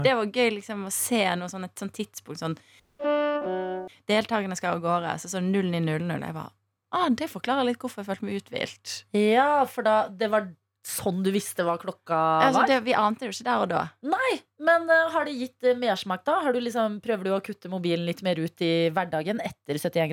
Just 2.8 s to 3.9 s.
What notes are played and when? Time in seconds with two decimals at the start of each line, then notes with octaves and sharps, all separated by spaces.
3.02 D4
3.44 F#3